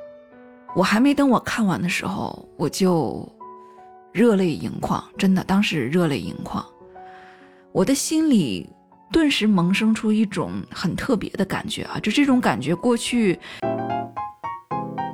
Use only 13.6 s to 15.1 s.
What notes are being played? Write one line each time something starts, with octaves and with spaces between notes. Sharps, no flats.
A#2 G3 C#4 E4 E5 G5
G5
F5 G#5
G#5 C6
A#5 C#6
C3 E3 G#3 C4 G#5 C6
G5 A#5